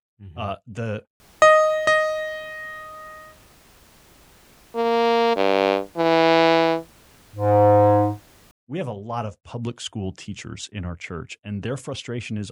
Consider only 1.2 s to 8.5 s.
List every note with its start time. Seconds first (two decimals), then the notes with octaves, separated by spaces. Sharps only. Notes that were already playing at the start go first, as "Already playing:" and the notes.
1.42 D#5
1.87 D#5
4.75 A#3
5.36 G2
5.97 E3
7.35 G#2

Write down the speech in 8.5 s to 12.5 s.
we have a lot of public school teachers in our church, and their frustration is